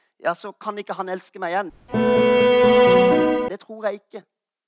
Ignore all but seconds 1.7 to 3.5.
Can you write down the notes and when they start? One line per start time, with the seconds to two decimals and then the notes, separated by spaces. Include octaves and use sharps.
1.93 A3 B3
2.17 A3
2.40 A3
2.63 A3
2.87 F#3
3.11 D#4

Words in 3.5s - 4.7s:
Det tror jeg ikke.